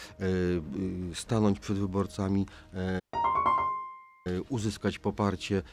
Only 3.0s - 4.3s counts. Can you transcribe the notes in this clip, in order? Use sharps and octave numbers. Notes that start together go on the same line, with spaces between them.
A#5
C6
C#6
C6
C6